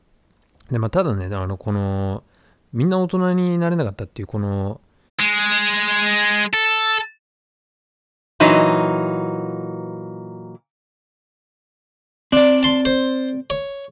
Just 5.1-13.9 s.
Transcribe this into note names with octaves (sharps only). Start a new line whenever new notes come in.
G#3
A4
A#2 E3 F#3 D#4
C4 D4 D5
A5 C6
C5
C#5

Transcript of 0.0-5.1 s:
でまあただねあのこのみんな大人になれなかったっていうこの